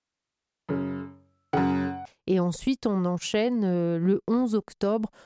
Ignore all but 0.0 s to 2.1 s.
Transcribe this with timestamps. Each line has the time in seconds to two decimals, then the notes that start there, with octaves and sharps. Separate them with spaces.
0.69 F#2 C#3
1.53 F#2 C#3 F#5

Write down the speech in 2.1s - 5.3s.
Et ensuite, on enchaîne euh, le 11 octobre